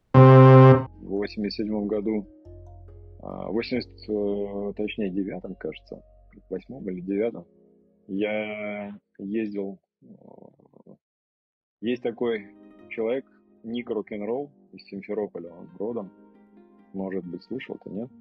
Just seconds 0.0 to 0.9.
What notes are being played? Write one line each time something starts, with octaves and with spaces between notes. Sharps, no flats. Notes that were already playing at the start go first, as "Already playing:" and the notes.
C3